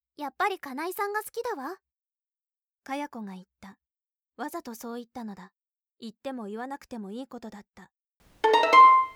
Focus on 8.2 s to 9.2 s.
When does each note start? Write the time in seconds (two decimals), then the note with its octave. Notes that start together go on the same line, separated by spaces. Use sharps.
8.44 A4
8.53 A#5
8.63 E5
8.73 C6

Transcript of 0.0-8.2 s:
やっぱり金井さんが好きだわ。かや子が言った。わざとそう言ったのだ。言っても言わなくてもいいことだった。